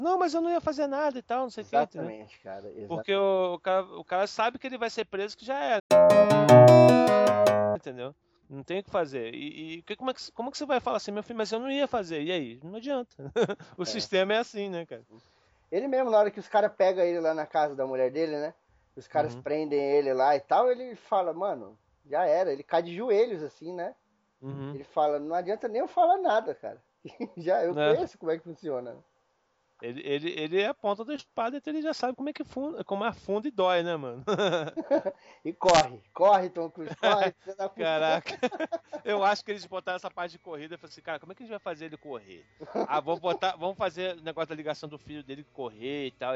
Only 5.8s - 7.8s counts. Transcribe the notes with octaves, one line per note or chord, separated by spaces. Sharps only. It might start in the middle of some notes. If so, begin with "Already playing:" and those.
F2
G#3
D3
B2
E4
B3
G#3
G#2
G#2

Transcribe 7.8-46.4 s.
entendeu? Não tem o que fazer. E, e como, é que, como é que você vai falar assim, meu filho, mas eu não ia fazer? E aí? Não adianta. o é. sistema é assim, né, cara? Ele mesmo, na hora que os caras pegam ele lá na casa da mulher dele, né? Os caras uhum. prendem ele lá e tal, ele fala, mano, já era. Ele cai de joelhos, assim, né? Uhum. Ele fala, não adianta nem eu falar nada, cara. já, eu é. conheço como é que funciona. Ele, ele, ele é a ponta da espada, então ele já sabe como é que funda, como afunda e dói, né, mano? e corre, corre, Tom Cruise, corre. Caraca, eu acho que eles botaram essa parte de corrida e falaram assim, cara, como é que a gente vai fazer ele correr? Ah, vamos botar, vamos fazer o negócio da ligação do filho dele correr e tal,